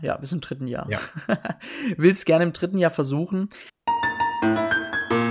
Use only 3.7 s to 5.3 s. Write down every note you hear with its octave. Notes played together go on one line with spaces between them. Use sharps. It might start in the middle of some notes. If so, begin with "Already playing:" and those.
A#5
A6
A#5
A2
E4
G6
G#6
A#2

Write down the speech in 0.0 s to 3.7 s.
Ja, wir sind im dritten Jahr. Ja. will es gerne im dritten Jahr versuchen,